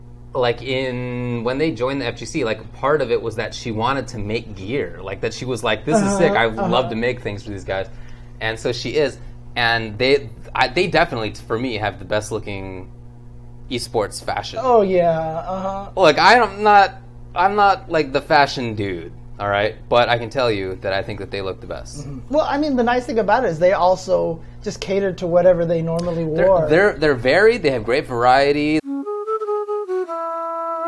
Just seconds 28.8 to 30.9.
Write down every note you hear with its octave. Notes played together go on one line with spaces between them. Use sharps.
C#4
G#4
A4
A4
G#4
G#4
F#4
E4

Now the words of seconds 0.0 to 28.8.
like in when they joined the FGC, like part of it was that she wanted to make gear, like that she was like, "This is sick. I love to make things for these guys," and so she is. And they I, they definitely for me have the best looking esports fashion. oh yeah, uh huh. Look, I'm not I'm not like the fashion dude. All right, but I can tell you that I think that they look the best. Well, I mean, the nice thing about it is they also just catered to whatever they normally wore. They're, they're they're varied. They have great variety.